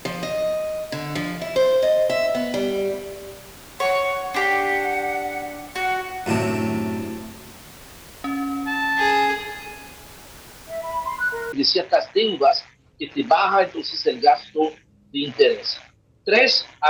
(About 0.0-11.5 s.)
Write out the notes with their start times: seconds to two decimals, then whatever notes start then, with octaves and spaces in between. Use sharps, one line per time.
0.05 F3
0.23 D#5
0.92 D3
1.15 F3
1.41 E4
1.56 C5
1.82 D#5
2.10 E5
2.35 B3
2.54 G3
3.80 C#5 F#5
4.34 D4 G4 F#5
5.75 F#4 F#5
6.26 F#2 A2 C3 D4
8.24 C#4
8.67 A5
8.98 G#4
10.67 E5
10.83 B5
11.04 C6
11.19 F#6
11.32 A#4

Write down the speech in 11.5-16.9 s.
de ciertas deudas que te baja entonces el gasto de interés. Tres, ha